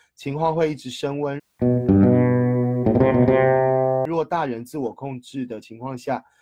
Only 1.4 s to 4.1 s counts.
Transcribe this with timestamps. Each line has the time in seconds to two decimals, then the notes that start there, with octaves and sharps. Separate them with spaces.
1.62 B2
1.89 G2
2.03 B2
2.86 A2
2.95 B2
3.00 C3
3.14 B2
3.28 C3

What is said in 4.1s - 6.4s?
若大人自我控制的情况下，